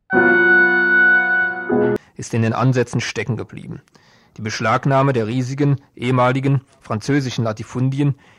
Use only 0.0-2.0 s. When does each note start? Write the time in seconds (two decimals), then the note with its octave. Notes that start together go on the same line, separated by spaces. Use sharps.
0.12 F#3 B3 F4 F#5
1.69 B2 G#3 B3 F4 G#4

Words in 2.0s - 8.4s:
ist in den Ansätzen stecken geblieben. Die Beschlagnahme der riesigen ehemaligen französischen Latifundien